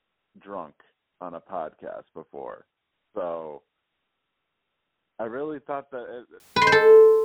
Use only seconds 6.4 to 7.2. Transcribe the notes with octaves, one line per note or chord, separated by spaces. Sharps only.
B4
C6
C5
A4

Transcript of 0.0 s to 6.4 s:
drunk on a podcast before. So I really thought that